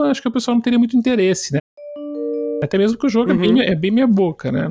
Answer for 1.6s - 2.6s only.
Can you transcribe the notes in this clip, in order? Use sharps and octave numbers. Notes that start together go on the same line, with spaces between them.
D5
D4
A#4
D5